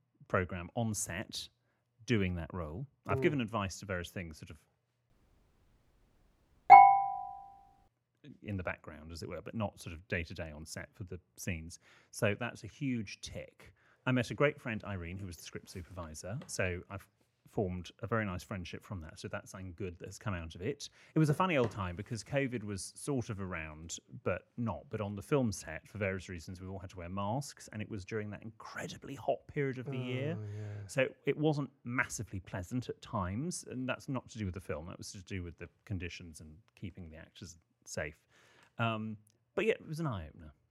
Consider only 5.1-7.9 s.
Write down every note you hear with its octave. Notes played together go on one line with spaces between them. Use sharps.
F#5 G5 B5